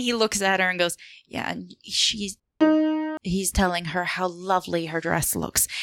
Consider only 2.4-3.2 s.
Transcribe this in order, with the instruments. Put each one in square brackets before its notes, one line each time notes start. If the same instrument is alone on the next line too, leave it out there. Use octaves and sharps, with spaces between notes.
[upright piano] D#4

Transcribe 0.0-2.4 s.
he looks at her and goes, "Yeah." And she's